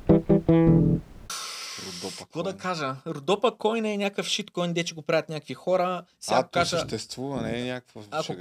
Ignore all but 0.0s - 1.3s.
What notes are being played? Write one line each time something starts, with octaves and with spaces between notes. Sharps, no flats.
E3 G3
E3 G3
E3
E1 E2 D3